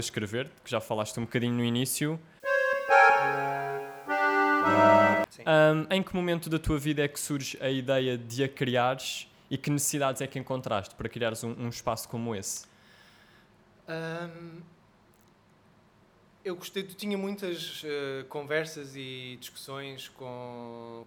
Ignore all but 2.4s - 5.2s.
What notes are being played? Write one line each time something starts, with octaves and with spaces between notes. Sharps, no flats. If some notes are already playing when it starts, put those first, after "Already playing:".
C5 C#5
A4 A#4 C#5 G5 G#5
C#3
D4 G4
G#2 F#3 G3 D#4 E5